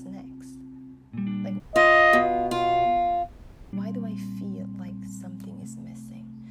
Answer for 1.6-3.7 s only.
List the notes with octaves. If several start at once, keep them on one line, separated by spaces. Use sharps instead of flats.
F4 D#5
B2
F4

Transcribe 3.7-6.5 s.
why do I feel like something is missing?